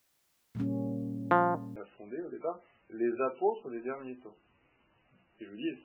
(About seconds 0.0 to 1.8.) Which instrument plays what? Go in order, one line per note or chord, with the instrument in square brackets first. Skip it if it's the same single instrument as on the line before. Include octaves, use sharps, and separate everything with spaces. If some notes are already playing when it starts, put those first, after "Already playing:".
[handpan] A#2 G3 A#3 C#4
[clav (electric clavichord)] F3